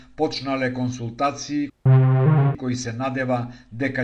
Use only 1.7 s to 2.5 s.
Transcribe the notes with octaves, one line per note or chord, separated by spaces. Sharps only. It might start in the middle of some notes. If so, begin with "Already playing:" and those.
C3
D#3
C#3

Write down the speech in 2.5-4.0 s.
кои се надева дека